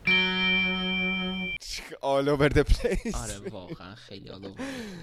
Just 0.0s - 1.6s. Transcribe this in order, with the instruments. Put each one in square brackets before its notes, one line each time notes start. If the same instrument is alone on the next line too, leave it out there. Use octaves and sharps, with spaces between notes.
[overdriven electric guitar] F#3 [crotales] D7 G7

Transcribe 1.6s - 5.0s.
all over the place. آره واقعا خیلی حالا